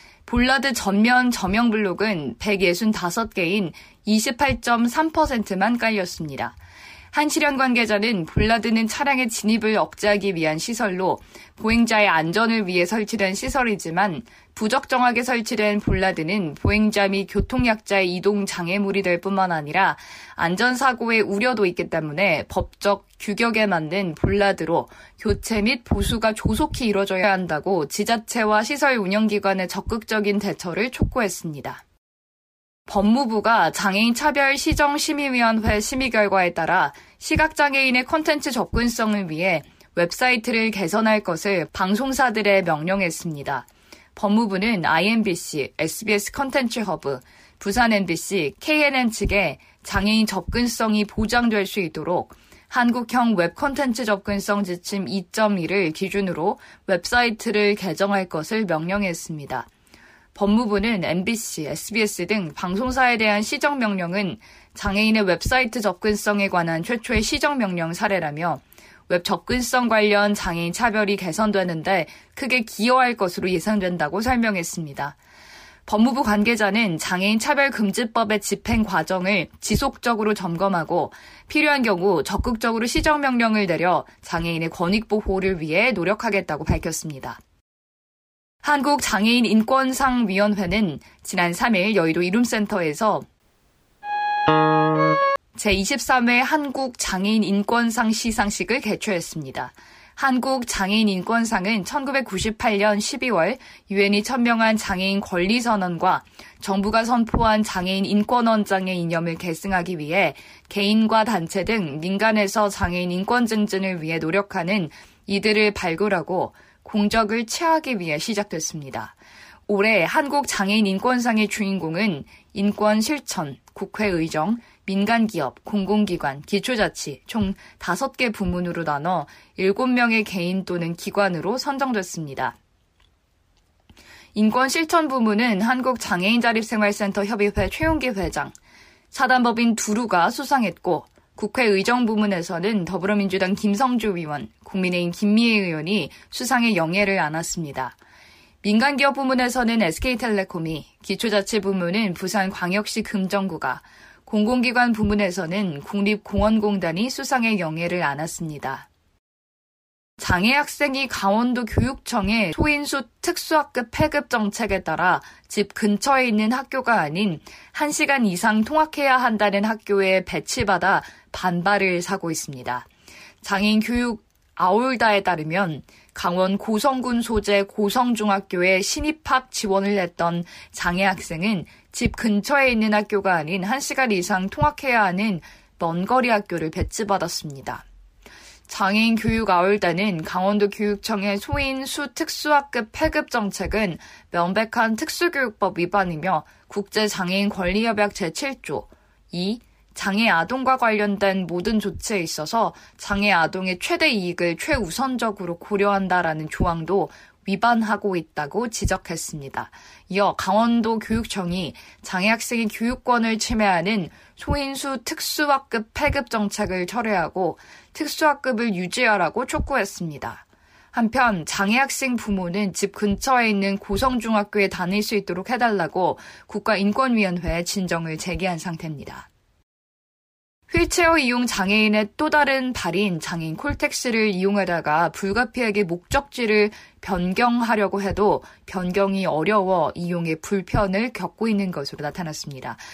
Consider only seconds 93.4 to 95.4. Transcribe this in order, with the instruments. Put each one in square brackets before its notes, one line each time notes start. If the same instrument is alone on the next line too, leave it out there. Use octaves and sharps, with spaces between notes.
[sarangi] G#5
[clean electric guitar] D#3
[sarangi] C#5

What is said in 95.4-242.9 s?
제23회 한국장애인인권상 시상식을 개최했습니다. 한국장애인인권상은 1998년 12월 유엔이 천명한 장애인 권리선언과 정부가 선포한 장애인 인권원장의 이념을 계승하기 위해 개인과 단체 등 민간에서 장애인 인권 증진을 위해 노력하는 이들을 발굴하고 공적을 취하기 위해 시작됐습니다. 올해 한국 장애인 인권상의 주인공은 인권 실천, 국회의정, 민간기업, 공공기관, 기초자치 총 5개 부문으로 나눠 7명의 개인 또는 기관으로 선정됐습니다. 인권 실천 부문은 한국장애인자립생활센터 협의회 최용기 회장, 사단법인 두루가 수상했고 국회의정 부문에서는 더불어민주당 김성주 의원, 국민의힘 김미애 의원이 수상의 영예를 안았습니다. 민간기업 부문에서는 SK텔레콤이, 기초자치 부문은 부산광역시 금정구가, 공공기관 부문에서는 국립공원공단이 수상의 영예를 안았습니다. 장애 학생이 강원도 교육청의 소인수 특수학급 폐급 정책에 따라 집 근처에 있는 학교가 아닌 1시간 이상 통학해야 한다는 학교에 배치받아 반발을 사고 있습니다. 장애인 교육 아울다에 따르면 강원 고성군 소재 고성중학교에 신입학 지원을 했던 장애 학생은 집 근처에 있는 학교가 아닌 1시간 이상 통학해야 하는 먼 거리 학교를 배치받았습니다. 장애인 교육 아울대는 강원도 교육청의 소인수 특수학급 폐급 정책은 명백한 특수교육법 위반이며 국제장애인 권리협약 제7조 2. 장애 아동과 관련된 모든 조치에 있어서 장애 아동의 최대 이익을 최우선적으로 고려한다라는 조항도 위반하고 있다고 지적했습니다. 이어 강원도 교육청이 장애 학생의 교육권을 침해하는 소인수 특수학급 폐급 정책을 철회하고 특수학급을 유지하라고 촉구했습니다. 한편 장애 학생 부모는 집 근처에 있는 고성중학교에 다닐 수 있도록 해달라고 국가인권위원회에 진정을 제기한 상태입니다. 휠체어 이용 장애인의 또 다른 발인 장애인 콜택스를 이용하다가 불가피하게 목적지를 변경하려고 해도 변경이 어려워 이용에 불편을 겪고 있는 것으로 나타났습니다.